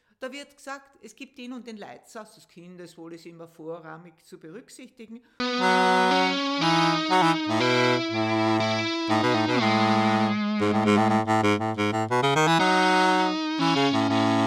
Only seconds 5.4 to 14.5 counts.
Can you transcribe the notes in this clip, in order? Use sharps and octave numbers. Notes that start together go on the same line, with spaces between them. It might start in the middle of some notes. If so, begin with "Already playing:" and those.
Already playing: B3
F#3
C#4
E3 D#4
F#3
E3
A2
B2 E4
A2
E4
A2 D#4
B2
A2
B2
A2 G#3
G#2
A2
G#2
A2
A2
A2
G#2
A2
G#2
A2
B2
C#3
D#3
E3
F#3 D#4
E3 C#4
C#3
A2
A2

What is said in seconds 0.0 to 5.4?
Da wird gesagt, es gibt den und den Leitsatz, das Kindeswohl ist immer vorrangig zu berücksichtigen